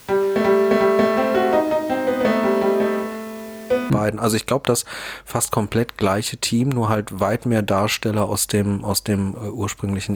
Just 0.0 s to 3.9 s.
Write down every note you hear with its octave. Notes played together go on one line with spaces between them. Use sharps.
G3
A3
G3
A3
G3
A3
C4
F#4
D#4
D#4
C4
B3
B3
A3
G3
G3
A3
B3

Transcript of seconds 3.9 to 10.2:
beiden. Also ich glaube, das fast komplett gleiche Team, nur halt weit mehr Darsteller aus dem, aus dem äh, ursprünglichen